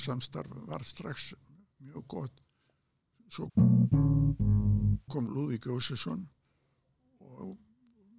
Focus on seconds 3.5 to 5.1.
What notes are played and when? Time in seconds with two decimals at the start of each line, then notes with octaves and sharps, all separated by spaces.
3.57 B2 F#3 A3 A#3
3.91 A1 D3 C#4
4.39 G1 G#2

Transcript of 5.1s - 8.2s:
kom Lúðvík Jósesson og